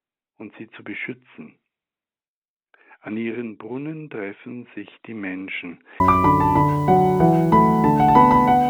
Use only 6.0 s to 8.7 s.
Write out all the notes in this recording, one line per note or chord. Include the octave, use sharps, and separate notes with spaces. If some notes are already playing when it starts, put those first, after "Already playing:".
Already playing: F#2 B5
D6
D3 B5
A5
D3 B5
F#3 F#5
E3 F#5
A3 B5
D3 A5
F#5
A5
B3 B5
B5
F#5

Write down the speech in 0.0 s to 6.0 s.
und sie zu beschützen. An ihren Brunnen treffen sich die Menschen.